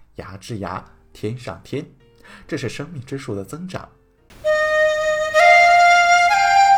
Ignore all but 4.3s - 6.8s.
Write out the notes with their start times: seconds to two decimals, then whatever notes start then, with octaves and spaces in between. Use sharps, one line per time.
4.45 D#5
5.33 D#5
5.40 F5
6.30 G#5
6.34 G5